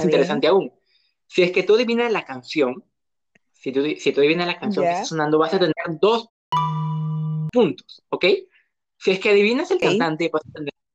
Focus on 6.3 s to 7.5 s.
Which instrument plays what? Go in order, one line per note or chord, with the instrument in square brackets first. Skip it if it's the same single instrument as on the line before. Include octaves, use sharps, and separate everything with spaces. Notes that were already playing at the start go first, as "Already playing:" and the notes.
[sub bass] D#3 [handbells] B5 D6